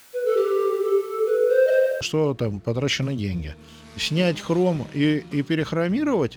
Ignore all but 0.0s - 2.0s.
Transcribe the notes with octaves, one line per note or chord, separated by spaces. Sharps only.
B4
A4
G4
G4
A4
B4
C5
D#5
C5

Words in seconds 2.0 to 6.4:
что там потрачены деньги. Снять хром и, и перехромировать,